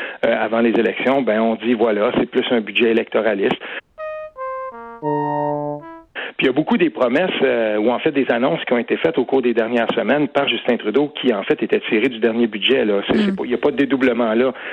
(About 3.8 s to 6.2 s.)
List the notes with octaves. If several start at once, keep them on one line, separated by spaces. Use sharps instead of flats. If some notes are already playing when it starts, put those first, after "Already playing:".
D#5
C5
A#3
D3 A#5
E4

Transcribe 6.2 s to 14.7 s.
Puis, il y a beaucoup des promesses ou en fait des annonces qui ont été faites au cours des dernières semaines par Justin Trudeau qui en fait étaient tirées du dernier budget. Là, mm. il n'y a pas de dédoublement là.